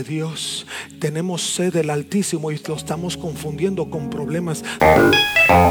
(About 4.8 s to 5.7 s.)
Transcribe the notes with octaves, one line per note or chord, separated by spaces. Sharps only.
D#2
G1
G#5
E5
F2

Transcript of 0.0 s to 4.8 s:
Dios. Tenemos sed del Altísimo y lo estamos confundiendo con problemas